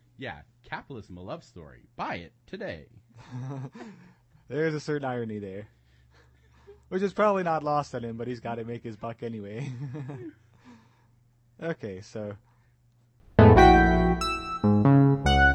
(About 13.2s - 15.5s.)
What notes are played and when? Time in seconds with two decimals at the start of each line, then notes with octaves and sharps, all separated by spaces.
13.39 F2 A2 G#3 A3 B3
13.55 A#1 E4 F#4 G5 B6
14.21 E6
14.64 G#2
14.85 C#3
15.25 C#2 F#5